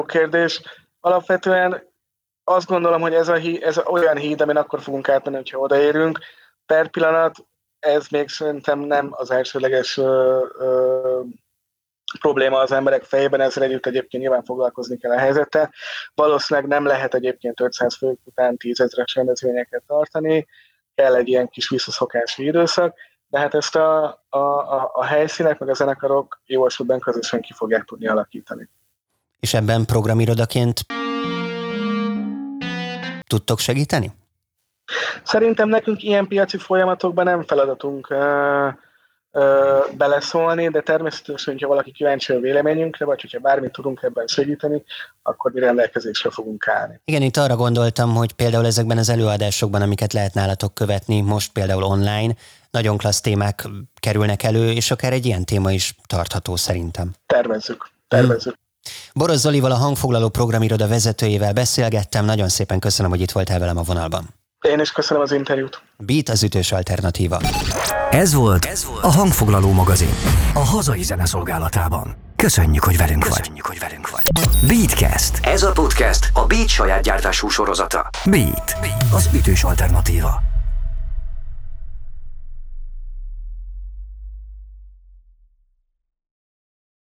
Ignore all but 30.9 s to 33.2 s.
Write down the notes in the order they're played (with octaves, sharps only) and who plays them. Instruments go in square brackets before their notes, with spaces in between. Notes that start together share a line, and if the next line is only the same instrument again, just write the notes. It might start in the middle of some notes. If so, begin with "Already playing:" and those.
Already playing: [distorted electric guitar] A#3 [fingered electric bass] C#4
[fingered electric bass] F3
G#3
C#4
[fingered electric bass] F3 [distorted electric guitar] B3
[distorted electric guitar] C4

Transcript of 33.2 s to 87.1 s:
tudtok segíteni? Szerintem nekünk ilyen piaci folyamatokban nem feladatunk uh, ö, beleszólni, de természetesen, hogyha valaki kíváncsi a véleményünkre, vagy hogyha bármit tudunk ebben segíteni, akkor mi rendelkezésre fogunk állni. Igen, itt arra gondoltam, hogy például ezekben az előadásokban, amiket lehet nálatok követni, most például online, nagyon klassz témák kerülnek elő, és akár egy ilyen téma is tartható szerintem. Tervezzük, tervezzük. Hmm. Boros Zolival, a hangfoglaló programiroda vezetőjével beszélgettem, nagyon szépen köszönöm, hogy itt voltál velem a vonalban. Én is köszönöm az interjút. Beat az ütős alternatíva. Ez volt, Ez volt a Hangfoglaló magazin. A hazai zene szolgálatában. Köszönjük, hogy velünk vagy. Köszönjük, hogy velünk vagy. Beatcast. Ez a podcast a Beat saját gyártású sorozata. Beat. Az ütős alternatíva.